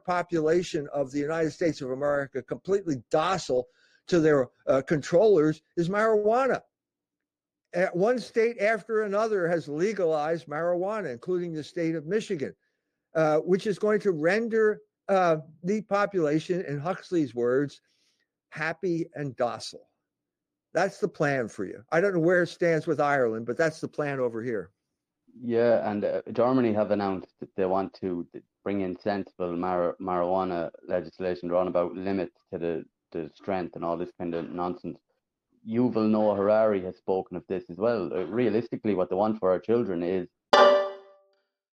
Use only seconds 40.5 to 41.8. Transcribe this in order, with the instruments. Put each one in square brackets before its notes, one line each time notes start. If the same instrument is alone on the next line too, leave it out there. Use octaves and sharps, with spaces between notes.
[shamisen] G4 D5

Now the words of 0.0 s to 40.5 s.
population of the United States of America completely docile to their controllers is marijuana. At one state after another has legalized marijuana, including the state of Michigan, uh, which is going to render uh, the population, in Huxley's words, happy and docile. That's the plan for you. I don't know where it stands with Ireland, but that's the plan over here. Yeah, and uh, Germany have announced that they want to bring in sensible mar- marijuana legislation, drawn about limits to the the strength and all this kind of nonsense. Yuval Noah Harari has spoken of this as well. Uh, realistically, what they want for our children is